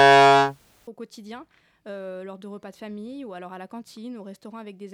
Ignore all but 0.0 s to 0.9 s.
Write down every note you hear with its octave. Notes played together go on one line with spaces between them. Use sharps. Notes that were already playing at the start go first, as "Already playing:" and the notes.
Already playing: C#3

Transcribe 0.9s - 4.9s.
au quotidien, euh, lors de repas de famille ou alors à la cantine, au restaurant avec des